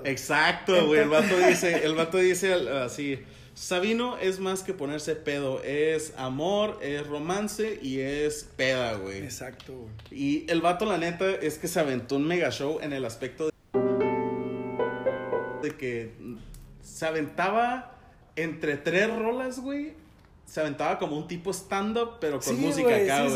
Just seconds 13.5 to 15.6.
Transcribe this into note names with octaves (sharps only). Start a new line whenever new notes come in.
B2 G3 C4 G4
A4
B4
C5
B4